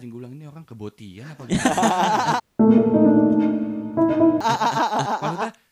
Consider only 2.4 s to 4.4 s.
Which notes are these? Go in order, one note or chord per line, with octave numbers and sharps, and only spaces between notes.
A3
A#3
A3
D#4
D4
D#4
E4
D#4
E4